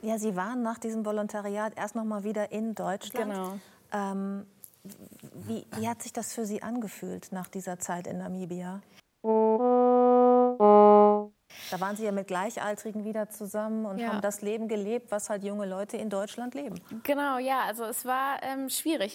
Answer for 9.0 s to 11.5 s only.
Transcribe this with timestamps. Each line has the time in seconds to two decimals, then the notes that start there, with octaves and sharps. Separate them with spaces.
9.25 A3
9.59 B3
10.61 G#3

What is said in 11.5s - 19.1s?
Da waren Sie ja mit Gleichaltrigen wieder zusammen und ja. haben das Leben gelebt, was halt junge Leute in Deutschland leben. Genau, ja. Also es war ähm, schwierig.